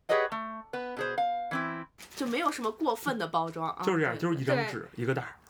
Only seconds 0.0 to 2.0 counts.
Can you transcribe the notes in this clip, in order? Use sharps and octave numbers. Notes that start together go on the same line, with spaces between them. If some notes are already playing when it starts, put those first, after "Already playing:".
G4 G#4 B4 C#5 D#5 F#5
A3
B3 B4
B2 G#4 C5
F5
E3 C4 E4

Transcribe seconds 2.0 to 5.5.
就没有什么过分的包装，啊就是这样，就是一张纸一个袋儿。